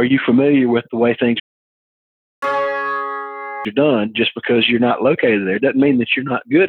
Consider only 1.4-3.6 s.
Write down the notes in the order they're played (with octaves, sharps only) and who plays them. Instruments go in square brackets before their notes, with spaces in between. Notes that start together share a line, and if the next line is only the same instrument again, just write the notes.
[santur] C#4 G#4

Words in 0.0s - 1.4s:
you familiar with the way things